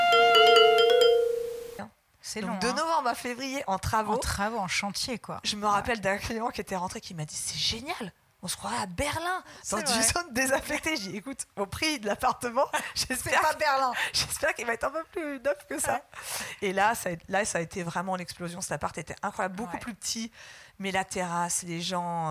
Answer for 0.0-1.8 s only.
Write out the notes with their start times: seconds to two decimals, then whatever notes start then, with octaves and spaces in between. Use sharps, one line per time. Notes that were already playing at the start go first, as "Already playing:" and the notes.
Already playing: F5
0.12 A#4
0.35 A4
0.47 A#4
0.56 A4
0.78 A#4
0.90 B4
1.01 A#4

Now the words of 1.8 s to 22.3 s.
Hein. C'est long. De hein. novembre à février en travaux. En travaux, en chantier, quoi. Je me rappelle d'un client qui était rentré qui m'a dit C'est génial. on se croit à Berlin, dans une zone désaffectée. J'ai dit, écoute, au prix de l'appartement, j'espère pas Berlin. J'espère qu'il va être un peu plus neuf que ça. Et là ça, a, là, ça a été vraiment l'explosion. Cet appart était incroyable, beaucoup plus petit, mais la terrasse, les gens.